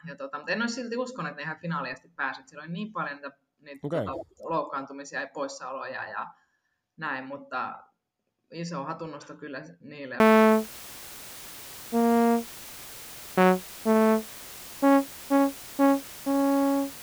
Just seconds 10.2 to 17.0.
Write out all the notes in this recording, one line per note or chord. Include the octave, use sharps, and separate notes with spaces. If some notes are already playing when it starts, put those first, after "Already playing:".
Already playing: A3
A#3
F#3
A3
C#4
C#4
C#4
C#4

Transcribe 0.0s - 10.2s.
ja tota, mutta en ole silti uskonut, että ne ihan finaaliasti pääsivät. Siellä oli niin paljon niitä, niitä okay. tota, loukkaantumisia ja poissaoloja ja näin, mutta iso hatunnosto kyllä niille